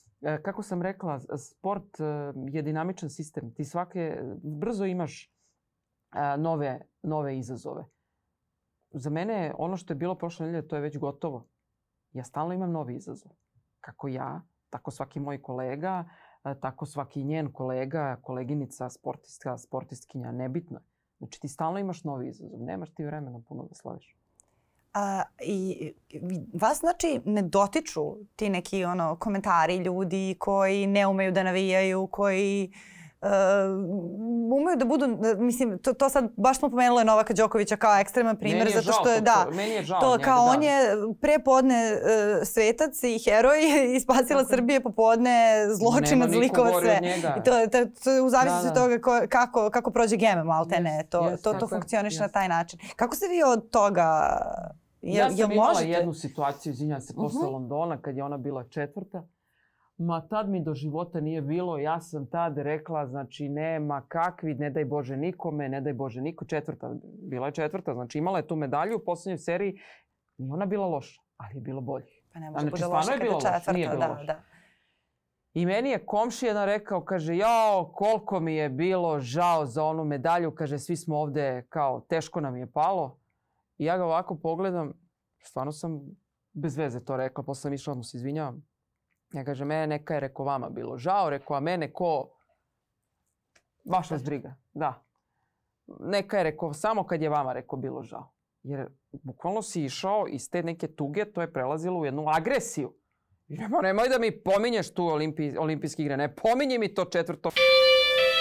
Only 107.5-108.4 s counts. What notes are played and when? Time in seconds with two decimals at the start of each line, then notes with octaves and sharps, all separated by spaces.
107.57 C5 D5
108.07 C5
108.19 E5